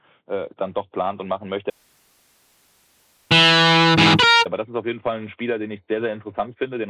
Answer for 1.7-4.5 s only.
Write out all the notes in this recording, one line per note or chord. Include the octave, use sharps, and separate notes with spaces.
E3
G#2 E3
A#4 B4